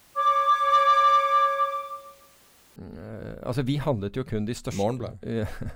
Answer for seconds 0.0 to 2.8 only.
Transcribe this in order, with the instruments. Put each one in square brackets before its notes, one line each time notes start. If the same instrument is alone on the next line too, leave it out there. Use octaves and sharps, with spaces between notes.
[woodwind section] C#5 D6